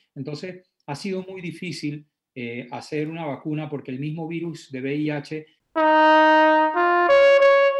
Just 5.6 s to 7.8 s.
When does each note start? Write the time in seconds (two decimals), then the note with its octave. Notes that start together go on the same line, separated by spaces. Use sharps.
5.78 D#4
6.76 F4
7.09 C#5
7.40 C#5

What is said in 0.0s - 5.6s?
Entonces, ha sido muy difícil eh, hacer una vacuna porque el mismo virus de VIH